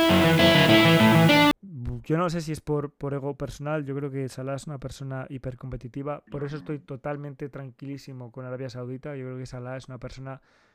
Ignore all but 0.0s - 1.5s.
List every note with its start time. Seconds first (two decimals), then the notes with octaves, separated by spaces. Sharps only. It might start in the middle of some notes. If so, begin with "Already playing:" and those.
Already playing: E4
0.09 F#2
0.24 E3
0.39 F#2 E4
0.55 D3
0.69 A2 E4
0.85 E3
1.00 A2
1.15 E3
1.29 D4